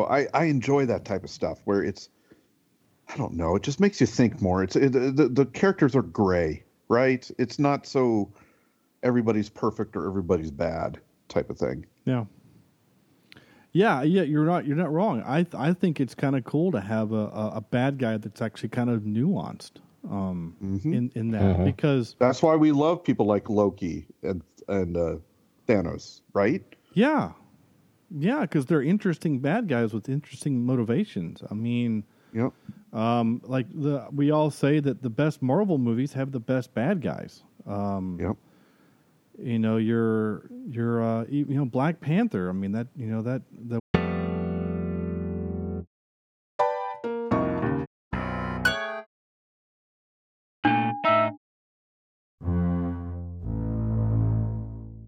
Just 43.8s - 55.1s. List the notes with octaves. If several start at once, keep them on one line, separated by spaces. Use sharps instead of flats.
F2 F3 G3 A3 B3
B4 D5 G5 A5 B5
A#3
C2 F2 F3 A#3 D#4 C#6
D#2 C#3
B1 F#2 C4 F4 B5
A3 G#4 C#5 G5 F#6
A#2 A3 D4
A2 D#4 E5
F2
A1